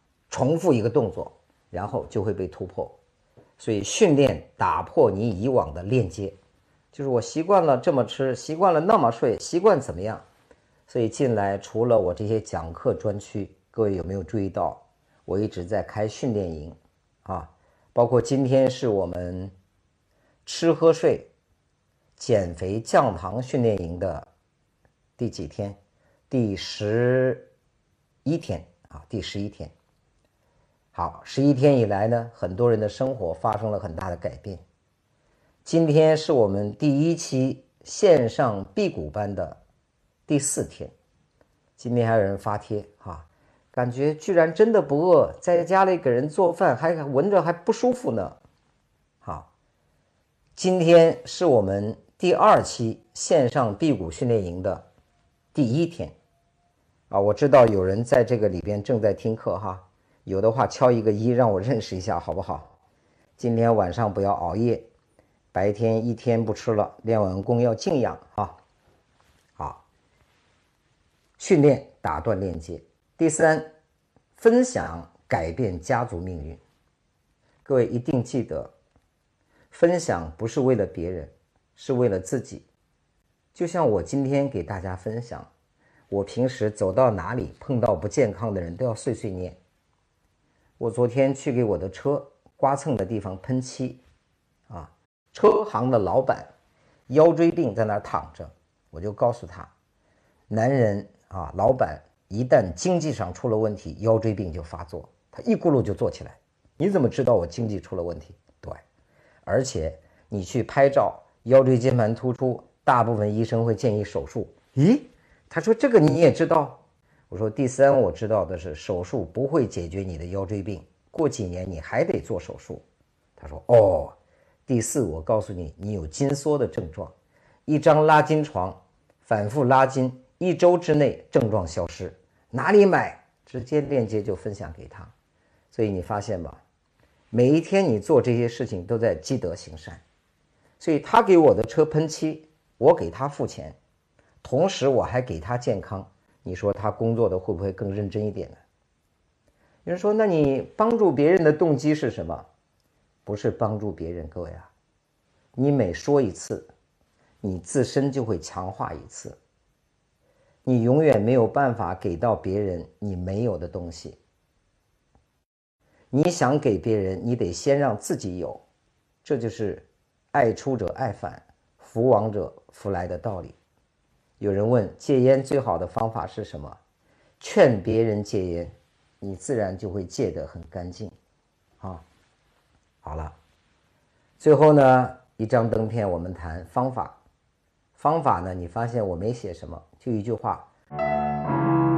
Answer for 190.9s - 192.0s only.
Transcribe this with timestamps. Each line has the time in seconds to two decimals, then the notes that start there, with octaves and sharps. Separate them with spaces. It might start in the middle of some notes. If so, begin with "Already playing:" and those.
Already playing: D2 D3
190.99 E5
191.44 C#2 C#3 E3